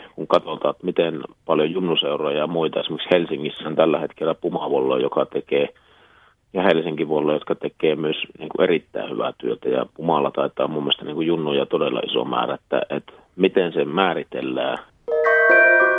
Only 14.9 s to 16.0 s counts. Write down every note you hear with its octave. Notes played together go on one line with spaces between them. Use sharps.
A#4 D#5
E5 C#6 D#6 G6 A#6 B6
F4 C5 D#5 F#6 G6 D7
F#4 C5 D6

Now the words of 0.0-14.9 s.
kun katsotaan, että miten paljon junnuseuroja ja muita, esimerkiksi Helsingissä on tällä hetkellä Pumavollo, joka tekee, ja Helsingin Vollo, jotka tekee myös niin kuin erittäin hyvää työtä, ja Pumalla taitaa mun mielestä niin kuin junnuja todella iso määrä, että, että miten se määritellään